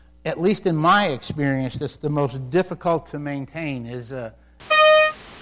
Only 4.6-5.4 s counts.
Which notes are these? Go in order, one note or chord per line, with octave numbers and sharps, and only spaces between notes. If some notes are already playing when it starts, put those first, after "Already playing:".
D#5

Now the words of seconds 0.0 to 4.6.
at least in my experience, that's the most difficult to maintain, is a,